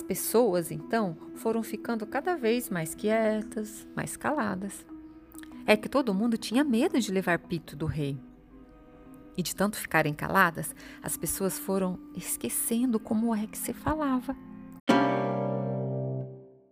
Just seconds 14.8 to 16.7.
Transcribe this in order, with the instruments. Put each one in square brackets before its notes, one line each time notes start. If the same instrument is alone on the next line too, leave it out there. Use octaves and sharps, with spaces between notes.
[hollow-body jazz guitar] C2 G3 A#3 C#4 D4